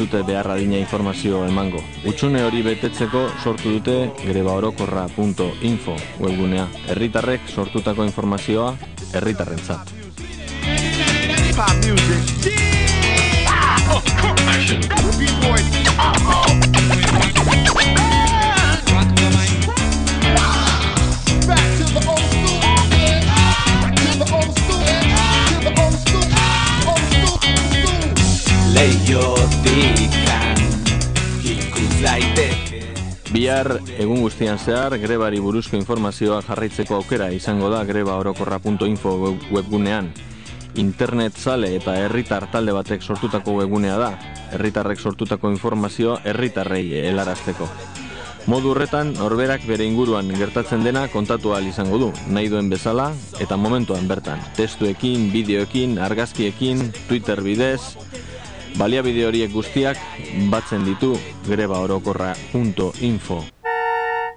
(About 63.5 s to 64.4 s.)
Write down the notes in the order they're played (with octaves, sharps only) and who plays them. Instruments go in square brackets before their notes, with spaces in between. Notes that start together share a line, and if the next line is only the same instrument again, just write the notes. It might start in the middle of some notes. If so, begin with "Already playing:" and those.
[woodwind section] A#4 F#5 A5 A#5